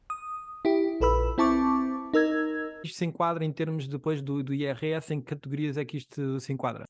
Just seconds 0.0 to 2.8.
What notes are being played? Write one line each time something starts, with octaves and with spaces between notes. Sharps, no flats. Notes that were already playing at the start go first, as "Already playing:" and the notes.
D#6
E4 G4
A#1 A4 B4 B5 E6
C4 E4 A5 C#6 D6
D#4 A#4 E6 G#6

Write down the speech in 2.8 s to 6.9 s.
isto se enquadra em termos depois do, do IRS, em que categorias é que isto se enquadra?